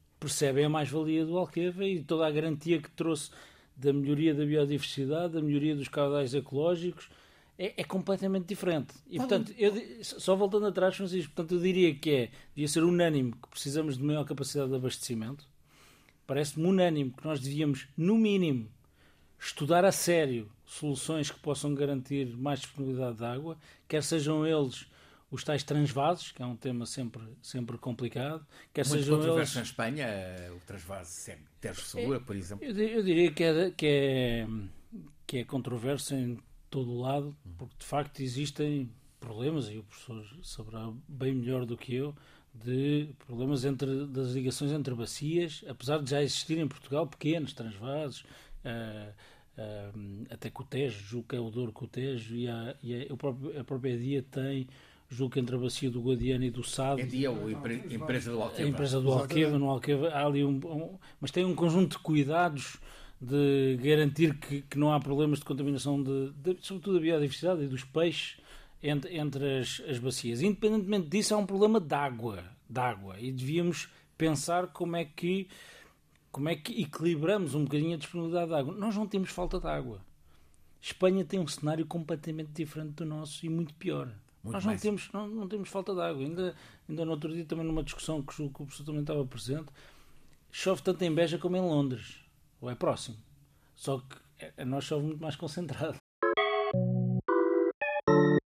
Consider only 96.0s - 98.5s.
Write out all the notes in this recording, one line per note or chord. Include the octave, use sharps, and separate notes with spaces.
F4 A4 C#5
G#4 E5 F#5 C#6
B2 F#3
E4 F4 G4 B4
D5 G#5
D3 F#3 D4 F4 A4 A#6